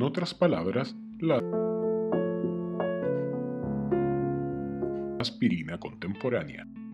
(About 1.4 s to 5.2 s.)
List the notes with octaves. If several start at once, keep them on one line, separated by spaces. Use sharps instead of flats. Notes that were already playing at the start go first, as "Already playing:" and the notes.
Already playing: F3 A4
A3
A3 A4
F3 C#5
F3
A3
C#5
C#3 B4
B3
C#2
C#3 F4
C#3
C#2
G#3 F4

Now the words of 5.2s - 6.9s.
aspirina contemporánea.